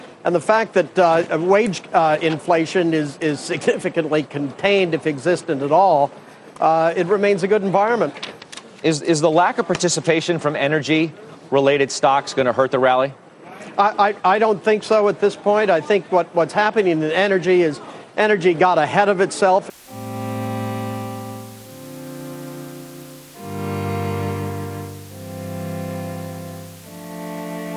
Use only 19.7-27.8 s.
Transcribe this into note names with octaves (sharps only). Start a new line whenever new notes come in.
A2 G3 C4
D3 F3 C4
G2 D3 G3 A#3 F4
G2 E3 G3 C4 F4
F3 A3 D4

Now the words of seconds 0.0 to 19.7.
and the fact that uh, wage uh, inflation is, is significantly contained, if existent at all. it remains a good environment. Is, is the lack of participation from energy related stocks going to hurt the rally? I, I, I don't think so at this point. I think what, what's happening in energy is energy got ahead of itself.